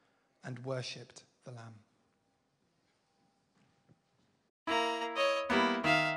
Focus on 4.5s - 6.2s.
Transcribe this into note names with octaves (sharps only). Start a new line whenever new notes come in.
A#3 E4 A#5
C#5 D#5
G3 A#3 B3 E4
D#3 E5 F5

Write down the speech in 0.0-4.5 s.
and worshipped the Lamb.